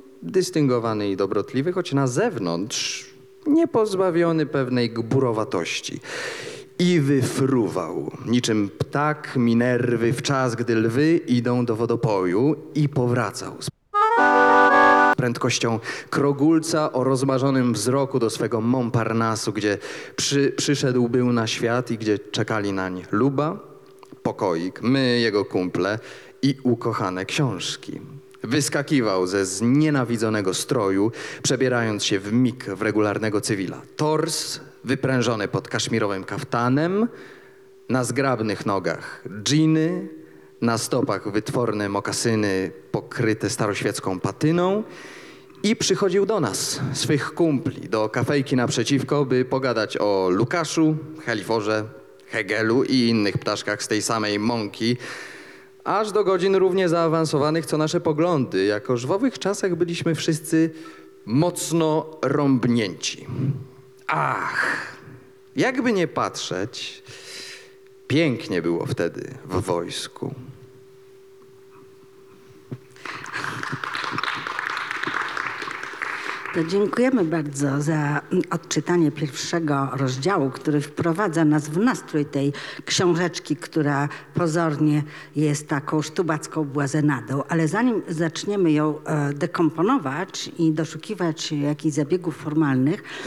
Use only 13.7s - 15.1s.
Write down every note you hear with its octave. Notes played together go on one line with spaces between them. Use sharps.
G#4
A4
A#4
B3 D4 G4 B4
B4
A#4
B4
B3 D4 G4 C#5
B4